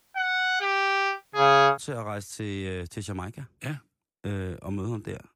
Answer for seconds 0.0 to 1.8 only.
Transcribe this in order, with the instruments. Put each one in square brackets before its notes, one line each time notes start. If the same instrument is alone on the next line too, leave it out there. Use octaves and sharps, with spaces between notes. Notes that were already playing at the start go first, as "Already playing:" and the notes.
[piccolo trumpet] F#5
G4
[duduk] C#3 [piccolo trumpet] G#4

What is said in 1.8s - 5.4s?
til at rejse til, øh, til Jamaica. Ja. Øh, og møde ham der.